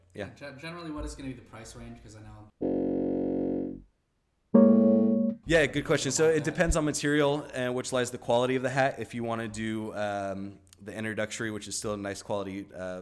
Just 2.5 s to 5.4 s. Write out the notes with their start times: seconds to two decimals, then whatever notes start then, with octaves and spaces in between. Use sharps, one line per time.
2.61 F#1
4.54 A2 G#3 A#3 C#5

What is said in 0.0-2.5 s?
Yeah. Generally, what is going to be the price range? Because I know.